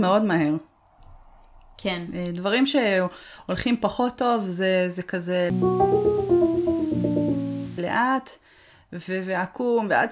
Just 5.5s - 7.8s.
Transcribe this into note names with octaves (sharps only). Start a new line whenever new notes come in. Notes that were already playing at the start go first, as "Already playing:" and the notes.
Already playing: B2 F#3
F#4
G4
G#4
G#4
G4
F4
E4
F4
E4
D#4
A#2 F3 D4
D4
D4
C#4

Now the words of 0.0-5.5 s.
מאוד מהר. כן. דברים שהולכים פחות טוב, זה, זה כזה